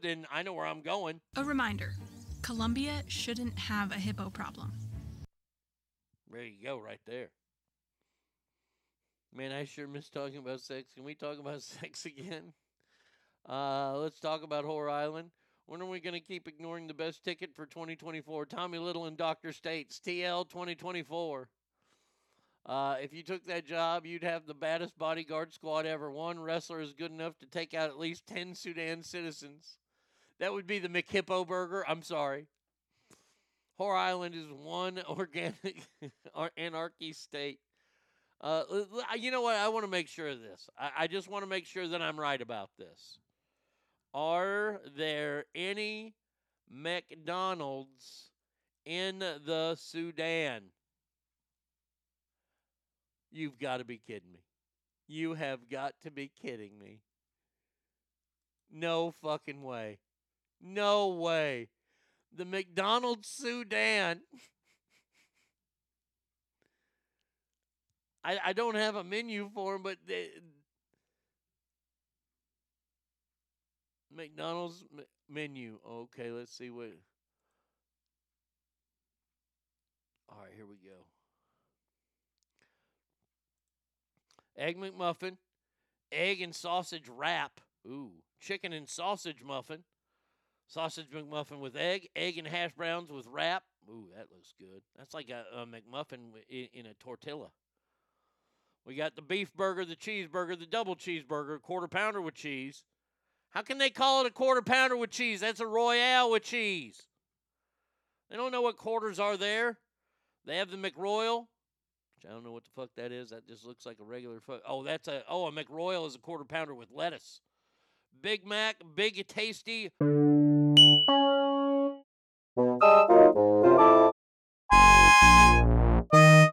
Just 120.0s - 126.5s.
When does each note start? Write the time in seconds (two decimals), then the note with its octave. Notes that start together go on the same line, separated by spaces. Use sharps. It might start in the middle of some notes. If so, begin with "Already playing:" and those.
120.01 D3
120.77 F#7
121.08 C#4
122.58 B2
122.81 G3 G#3 A5 D#6 E6
123.09 F#3 A#3 D#4 F4
123.36 G#2
123.64 F#2 C3 F4 C5
123.78 F2 E4 A5 D6
124.72 F#1 G#5 C6
125.22 A#1
126.13 D#3 D#5